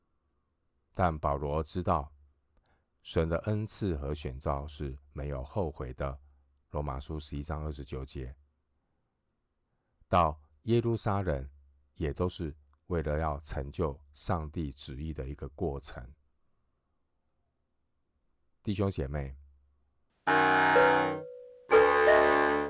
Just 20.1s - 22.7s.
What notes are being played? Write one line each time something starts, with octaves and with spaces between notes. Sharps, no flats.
F#2 D#3
B4 C#5
D2 A4 B4 G#5
D#5 E5